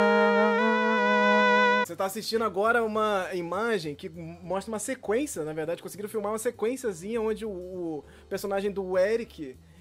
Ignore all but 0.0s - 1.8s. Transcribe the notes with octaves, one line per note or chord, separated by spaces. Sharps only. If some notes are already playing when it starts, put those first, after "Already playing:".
Already playing: G#3 A#4
A3 B4
G#3